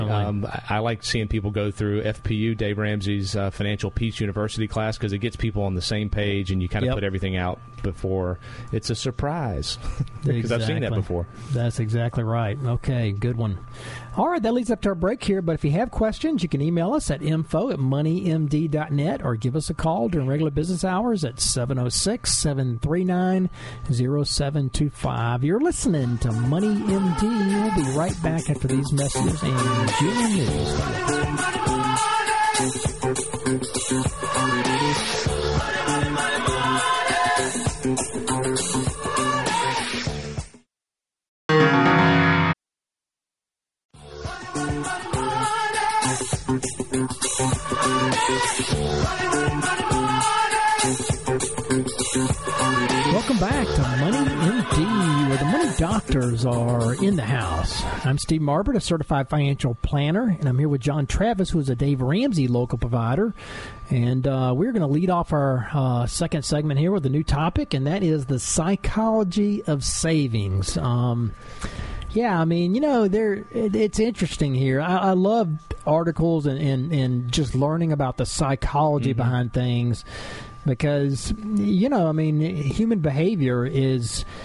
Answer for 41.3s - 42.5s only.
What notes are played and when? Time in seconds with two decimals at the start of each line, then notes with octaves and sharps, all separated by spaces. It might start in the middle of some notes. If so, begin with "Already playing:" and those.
41.49 D#3
41.60 C#3
41.73 B2
41.86 E2
41.98 F#2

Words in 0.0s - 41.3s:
Um, I, I, like seeing people go through FPU, Dave Ramsey's uh, Financial Peace University class, because it gets people on the same page, and you kind of yep. put everything out before it's a surprise. Because exactly. I've seen that before. That's exactly right. Okay, good one. All right, that leads up to our break here. But if you have questions, you can email us at info at moneymd.net or give us a call during regular business hours at 706 739 0725. You're listening to Money MD. We'll be right back after these messages and June News.